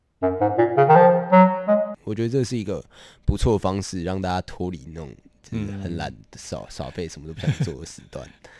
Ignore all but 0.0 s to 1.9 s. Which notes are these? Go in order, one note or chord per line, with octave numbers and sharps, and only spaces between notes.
F#2
G#2
A#2
C#3
D#3
F3
F#3
G#3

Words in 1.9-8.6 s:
我觉得这是一个不错的方式，让大家脱离那种就是很懒、少少费什么都不想做的时段。